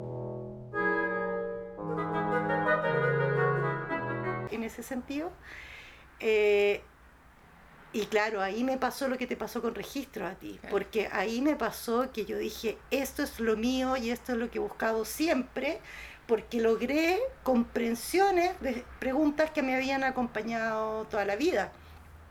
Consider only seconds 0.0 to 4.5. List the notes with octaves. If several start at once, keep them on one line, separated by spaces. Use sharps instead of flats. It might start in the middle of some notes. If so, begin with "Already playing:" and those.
Already playing: E2 B2 G#3
A#2 F#3 E4 G#4
G#2 E3 G#3
A#4
E4 G#4
E4 G#4
G#4 B4
A#4 C#5
B4 D#5
D#2 C#3 E3 G#3 A#4 C#5
A#4
G#4 B4
A#4 C#5
F#4 A#4
F#4
E4 G#4
E2 B2 G#3 C#4 E4
C#4 E4
D#4 F#4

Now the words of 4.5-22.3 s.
en ese sentido. Eh, y claro, ahí me pasó lo que te pasó con registro a ti, Claro. porque ahí me pasó que yo dije, esto es lo mío y esto es lo que he buscado siempre, porque logré comprensiones de preguntas que me habían acompañado toda la vida.